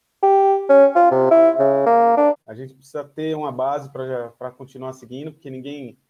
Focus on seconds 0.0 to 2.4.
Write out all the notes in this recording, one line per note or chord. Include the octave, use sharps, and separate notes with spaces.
G4
C#4
F4
C3
E4
C#3
A#3
D4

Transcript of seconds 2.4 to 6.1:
A gente precisa ter uma base para continuar seguindo, porque ninguém,